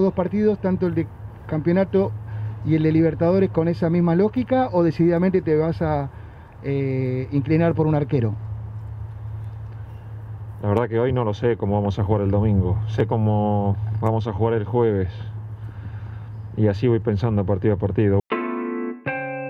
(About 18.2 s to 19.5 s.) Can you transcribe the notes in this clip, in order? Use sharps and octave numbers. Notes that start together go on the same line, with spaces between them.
A3 B3 C#4 E4 F4 A4
C#3 C5 G5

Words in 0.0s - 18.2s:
dos partidos, tanto el de campeonato y el de Libertadores, con esa misma lógica o decididamente te vas a eh, inclinar por un arquero? La verdad que hoy no lo sé cómo vamos a jugar el domingo. Sé cómo vamos a jugar el jueves. Y así voy pensando partido a partido.